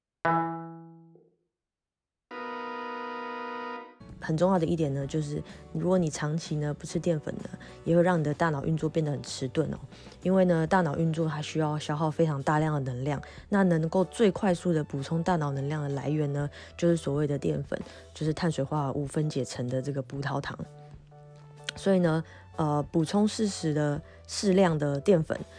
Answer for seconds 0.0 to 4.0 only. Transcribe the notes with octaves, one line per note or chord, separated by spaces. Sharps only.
E3
B3 D#4 F#4 A#4 B4 F5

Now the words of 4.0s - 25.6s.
很重要的一点呢，就是如果你长期呢不吃淀粉呢，也会让你的大脑运作变得很迟钝哦。因为呢，大脑运作它需要消耗非常大量的能量，那能够最快速的补充大脑能量的来源呢，就是所谓的淀粉，就是碳水化合物分解成的这个葡萄糖。所以呢，呃，补充适时的适量的淀粉